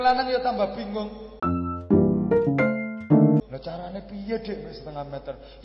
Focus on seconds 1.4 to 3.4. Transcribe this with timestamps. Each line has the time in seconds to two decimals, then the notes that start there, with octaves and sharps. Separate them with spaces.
1.42 F2 E6
1.90 A#1 E3 G3
2.31 A#4
2.46 C#3
2.58 A3 C5 F6 C7
3.10 D3 D#3 A3 A#3